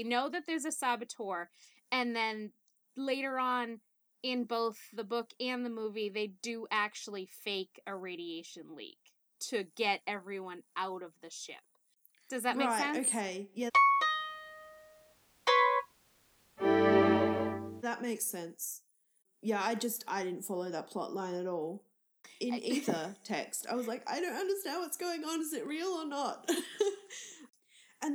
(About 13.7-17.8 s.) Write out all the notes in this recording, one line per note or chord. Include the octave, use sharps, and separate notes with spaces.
C#6
D#5
B4 C#5 C6
G2 A3 E4 G4 A4 D5